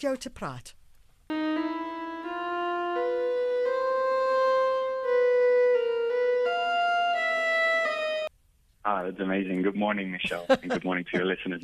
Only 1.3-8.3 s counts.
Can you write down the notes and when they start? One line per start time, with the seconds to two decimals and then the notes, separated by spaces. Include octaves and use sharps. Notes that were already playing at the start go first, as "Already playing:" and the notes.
Already playing: D#4
1.56 E4
2.25 F4
2.96 B4
3.65 C5
5.05 B4
5.75 A#4
6.09 B4
6.45 F5
7.15 E5
7.85 D#5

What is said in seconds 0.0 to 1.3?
jou te praten.